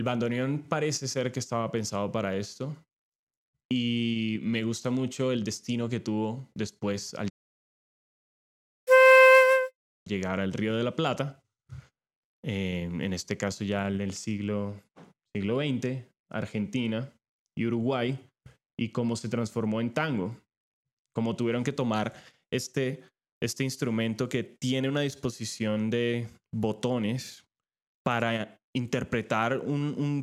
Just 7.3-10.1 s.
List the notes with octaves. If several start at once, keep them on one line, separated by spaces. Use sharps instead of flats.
C5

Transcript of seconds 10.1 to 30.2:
llegar al Río de la Plata. Eh, en este caso ya en el siglo, siglo XX, Argentina y Uruguay. Y cómo se transformó en tango. Cómo tuvieron que tomar este, este instrumento que tiene una disposición de botones para interpretar un, un